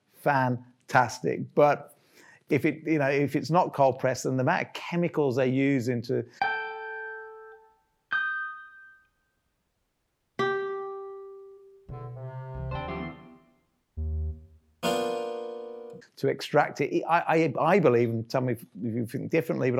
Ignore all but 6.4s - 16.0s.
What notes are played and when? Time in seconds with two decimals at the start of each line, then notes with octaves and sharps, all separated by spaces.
6.42 A4 G5
8.13 D#6 G6
10.39 G4
11.89 E2 B2 D3
12.17 C3
12.54 C2 E3
12.71 D#2 D3 G3 D4 C5 G5
12.88 F#2 F3 A3 G4 C6
12.99 E2
13.97 D#2
14.83 A#3 B3 D4 F4 F5 G5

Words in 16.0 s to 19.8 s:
to extract it, I, I, I believe, and tell me if you think differently, but